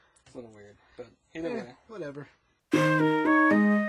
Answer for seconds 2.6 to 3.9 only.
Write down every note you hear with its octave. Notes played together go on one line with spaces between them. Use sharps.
D#3 C5
D#4 A#4
D#4 C#5
G#3 D#5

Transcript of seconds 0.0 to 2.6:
It's a little weird, but either Eh, way, whatever.